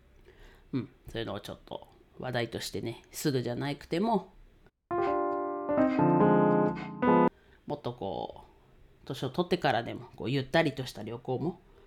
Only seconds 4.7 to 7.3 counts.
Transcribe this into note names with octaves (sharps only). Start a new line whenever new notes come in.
F4
G4
D4 F4
D4
C4 D#4
D3 F3
F3 G#3
B3
F3 G#3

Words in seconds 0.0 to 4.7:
うん、そういうのをちょっと話題としてねすぐじゃなくても